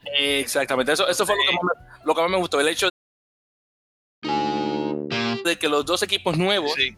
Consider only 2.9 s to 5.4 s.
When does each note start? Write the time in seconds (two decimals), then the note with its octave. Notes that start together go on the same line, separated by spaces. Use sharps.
4.24 D2 D#4 G#5
5.12 A#2 G4